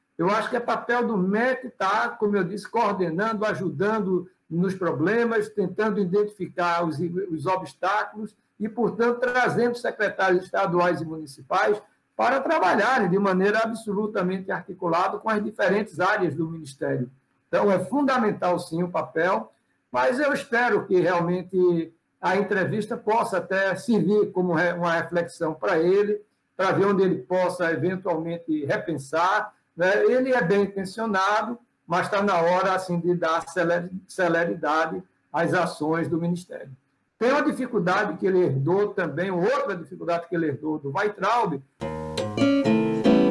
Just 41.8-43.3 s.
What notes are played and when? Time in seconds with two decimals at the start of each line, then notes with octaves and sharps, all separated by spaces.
41.81 D#2
42.20 G#2
42.37 C#4 C#5 D5
42.64 C3 D#3 A3 E4
43.04 E3 G3 A3 B3 C#4 E4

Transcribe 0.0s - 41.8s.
Eu acho que é papel do MEC estar, tá, como eu disse, coordenando, ajudando nos problemas, tentando identificar os, os obstáculos e, portanto, trazendo secretários estaduais e municipais para trabalharem de maneira absolutamente articulada com as diferentes áreas do Ministério. Então, é fundamental, sim, o papel, mas eu espero que realmente a entrevista possa até servir como uma reflexão para ele, para ver onde ele possa eventualmente repensar. Né? Ele é bem intencionado, mas está na hora assim de dar celeridade às ações do Ministério. Tem uma dificuldade que ele herdou também, outra dificuldade que ele herdou do Weitraub,